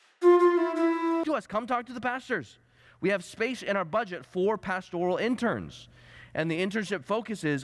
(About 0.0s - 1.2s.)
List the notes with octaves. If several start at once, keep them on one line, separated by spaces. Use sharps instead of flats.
F4
F4
E4
E4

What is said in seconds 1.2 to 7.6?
to us. Come talk to the pastors. We have space in our budget for pastoral interns. And the internship focuses